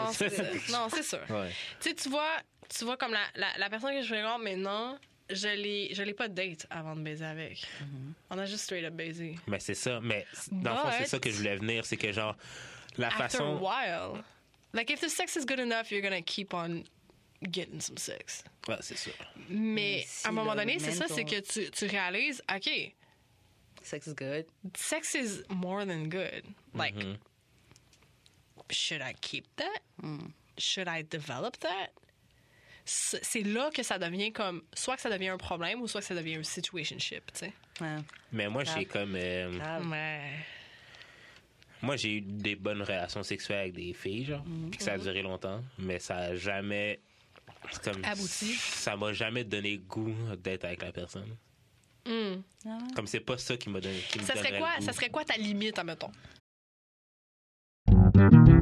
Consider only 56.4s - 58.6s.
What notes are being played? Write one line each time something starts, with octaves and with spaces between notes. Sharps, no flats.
G#1 F#2
G2 G3
A#2 D#3 A#3
F#1 B1 C3 E3